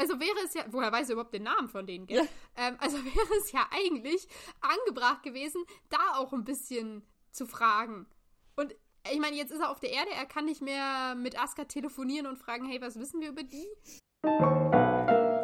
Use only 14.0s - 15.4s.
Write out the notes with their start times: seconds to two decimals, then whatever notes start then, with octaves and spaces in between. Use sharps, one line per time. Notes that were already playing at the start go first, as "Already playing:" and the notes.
14.24 D#4 A5
14.39 D#2 C5 C#6
14.72 B1 B4 F5 F#5
15.08 A#3 E5 F5